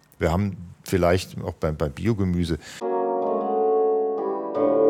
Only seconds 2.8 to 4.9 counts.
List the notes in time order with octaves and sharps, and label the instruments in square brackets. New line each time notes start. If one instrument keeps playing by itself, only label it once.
[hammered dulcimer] F#3 A#3 C#4
G#3 A3
F#5
E3 G3 G4
A2 D3 F3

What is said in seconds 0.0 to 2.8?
Wir haben vielleicht auch beim, beim Biogemüse